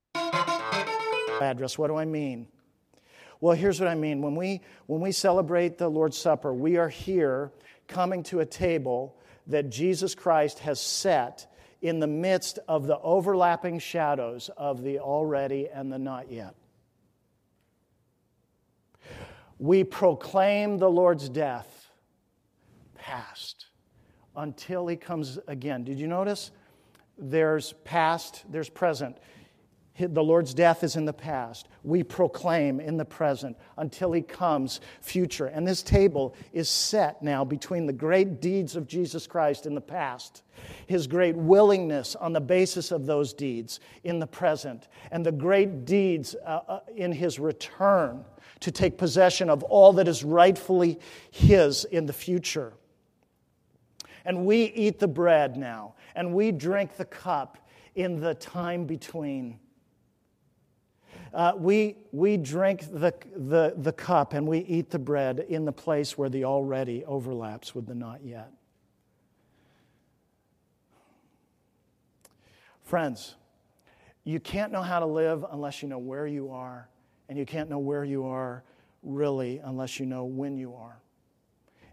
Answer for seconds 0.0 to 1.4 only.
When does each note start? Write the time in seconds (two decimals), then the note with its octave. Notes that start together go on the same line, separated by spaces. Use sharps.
0.15 E4
0.33 E3
0.47 E4
0.59 A2
0.72 F#3
0.87 A4
0.99 A4
1.12 B4
1.27 A2